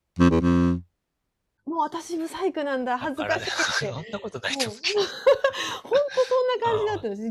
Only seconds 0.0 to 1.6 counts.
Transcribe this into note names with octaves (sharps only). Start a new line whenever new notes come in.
F2
E2
F2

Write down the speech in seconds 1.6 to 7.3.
もう私ブサイクなんだ恥ずかしくて そんなことないと思う本当そんな感じだったんです。